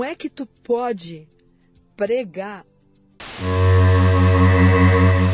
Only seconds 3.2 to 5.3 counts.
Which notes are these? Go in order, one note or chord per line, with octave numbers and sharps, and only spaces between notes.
F#2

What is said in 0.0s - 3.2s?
é que tu pode pregar